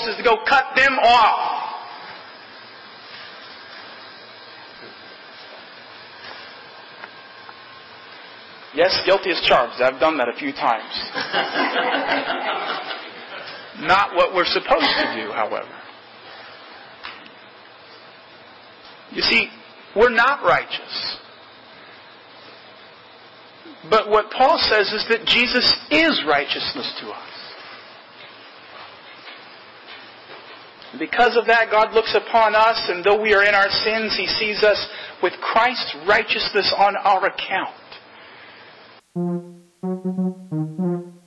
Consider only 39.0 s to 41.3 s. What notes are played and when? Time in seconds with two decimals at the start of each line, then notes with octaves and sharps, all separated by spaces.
39.15 F3
39.83 F#3
40.04 F#3
40.17 F#3
40.51 D#3
40.78 F#3
40.85 F3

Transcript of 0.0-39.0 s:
is to go cut them off. Yes, guilty as charged. I've done that a few times. Not what we're supposed to do, however. You see, we're not righteous. But what Paul says is that Jesus is righteousness to us. Because of that, God looks upon us, and though we are in our sins, He sees us with Christ's righteousness on our account